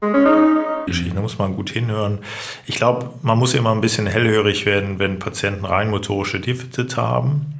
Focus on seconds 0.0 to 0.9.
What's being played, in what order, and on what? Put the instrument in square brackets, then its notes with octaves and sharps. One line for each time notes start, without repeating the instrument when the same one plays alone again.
[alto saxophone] G#3
C#4
D#4